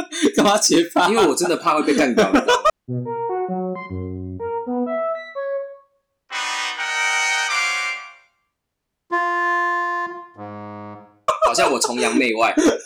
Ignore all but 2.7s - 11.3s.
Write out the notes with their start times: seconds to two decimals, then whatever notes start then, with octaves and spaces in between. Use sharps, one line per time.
2.88 B2
3.05 A#4
3.29 F#4
3.48 F#3
3.75 C6
3.90 F#2
4.40 A#4
4.66 B3
4.86 E5
5.15 B6
5.35 C#5
6.32 B3 C4 D4 D#4 F#4 B4
6.77 D4 A#4 D#5 F#5 G5
7.49 G3 C#4 F#4 C5 F5 D6
9.11 F4
10.37 G#2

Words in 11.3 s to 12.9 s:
好像我崇洋媚外。